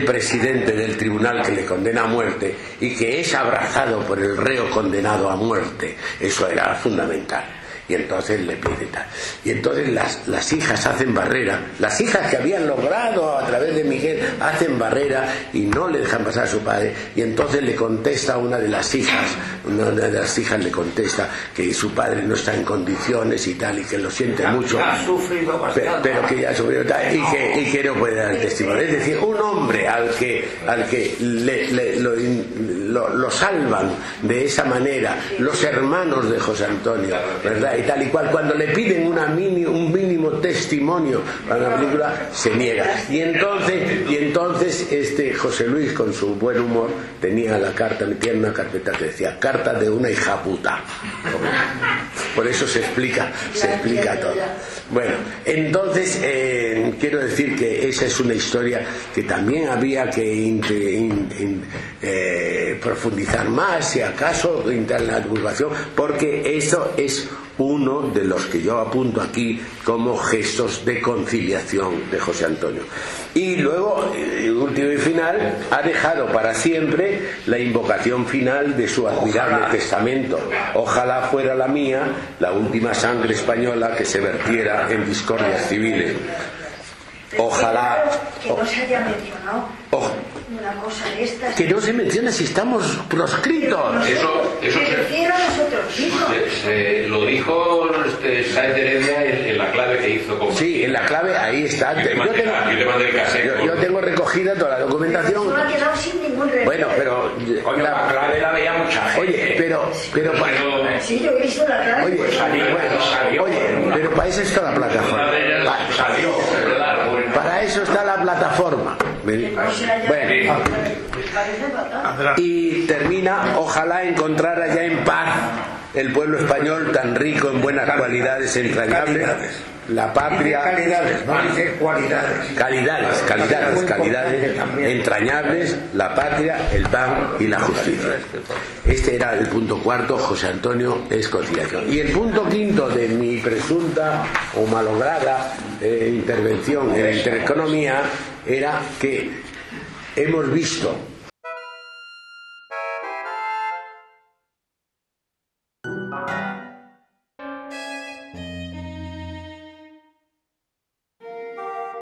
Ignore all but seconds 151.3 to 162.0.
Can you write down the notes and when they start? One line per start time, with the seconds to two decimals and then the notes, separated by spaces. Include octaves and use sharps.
151.44 B4 E5
151.56 F6
152.71 A#4 C#5 E5 G#5
153.03 E4 G4 C5 G#5
153.25 A4 C5 F5 F6
155.84 B2 E3 G3 F#6
156.12 C#3 F#3 D#6
156.28 G3 B3 E5 G5 F6 F#6 A#6 C7
157.39 C#4 C5 D5
157.70 E5 G#5
158.34 F2 D#5
158.74 D#4
161.22 A#4 F5
161.57 G4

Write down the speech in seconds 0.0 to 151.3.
presidente del tribunal que le condena a muerte y que es abrazado por el reo condenado a muerte. Eso era fundamental y entonces le pide tal. Y entonces las, las hijas hacen barrera, las hijas que habían logrado a través de Miguel hacen barrera y no le dejan pasar a su padre. Y entonces le contesta una de las hijas, una de las hijas le contesta que su padre no está en condiciones y tal, y que lo siente mucho. pero, que ya ha sufrido tal, y que, y que no puede dar testimonio. Es decir, un hombre al que, al que le, lo, lo salvan de esa manera los hermanos de José Antonio, ¿verdad? y tal y cual. Cuando le piden una un mínimo testimonio para la película, se niega. Y entonces, y entonces este José Luis, con su buen humor, tenía la carta, metía en una carpeta que decía carta de una hija puta. Por eso se explica, se explica todo. Bueno, entonces eh, quiero decir que esa es una historia que también había que eh, profundizar más, si acaso, en la divulgación, porque eso es uno de los que yo apunto aquí como gestos de conciliación de José Antonio. Y luego, eh, último y final, ha dejado para siempre la invocación final de su admirable testamento. Ojalá fuera la mía la última sangre española que se vertiera en discordias civiles. Ojalá. Que no se haya mencionado una cosa de estas. Que no se menciona si estamos proscritos. Eso, eso se, nosotros se, lo dijo este, Saez de Heredia en, la clave que hizo. Con sí, en la clave ahí está. Yo, tengo, yo, yo, tengo recogida toda la documentación. No ha quedado sin ningún Bueno, pero. Oye, la, clave la veía mucha gente. Oye, pero. pero, para, sí, yo he visto la clave. Oye, pues salió, bueno, salió, oye pero para eso está la plataforma. Salió, Para eso está la plataforma. Bueno, y termina, ojalá encontrara ya en paz el pueblo español tan rico en buenas cualidades entrañables la patria calidades no dice cualidades. Calidades calidades calidades entrañables la patria el pan y la justicia. Este era el punto cuarto José Antonio es conciliación y el punto quinto de mi presunta o malograda eh, intervención en la intereconomía era que hemos visto